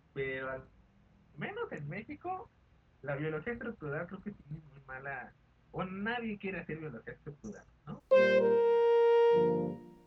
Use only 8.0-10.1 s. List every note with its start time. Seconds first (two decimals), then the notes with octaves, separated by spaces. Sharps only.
8.12 A#2 G3 A#3 C5
8.42 A#4
9.30 G2 D3 F3 A#3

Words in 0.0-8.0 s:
pero al menos en México la biología estructural creo que tiene muy mala, o nadie quiere hacer biología estructural, ¿no?